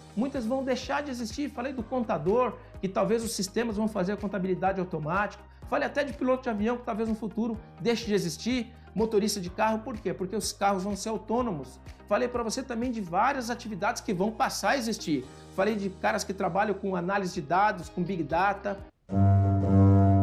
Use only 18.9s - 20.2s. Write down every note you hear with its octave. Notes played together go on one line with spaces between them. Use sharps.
G2
G2